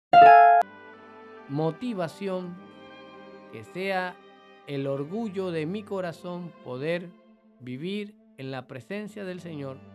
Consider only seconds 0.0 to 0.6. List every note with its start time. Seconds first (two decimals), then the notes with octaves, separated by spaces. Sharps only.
0.13 F5
0.17 E5
0.21 A4
0.26 G#5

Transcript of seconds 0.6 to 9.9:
motivación, que sea el orgullo de mi corazón poder vivir en la presencia del Señor,